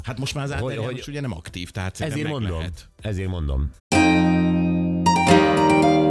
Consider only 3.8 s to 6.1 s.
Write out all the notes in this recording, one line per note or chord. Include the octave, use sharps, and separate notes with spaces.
F2 F3 D#4 G5
A#5
G5
D#2 D#3 G3 D#4 F5
A#5
G5
F5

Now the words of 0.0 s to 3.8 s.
Hát most már az Hogy- áder hogy- János ugye nem aktív, tehát Ezért mondom. lehet. Ezért mondom.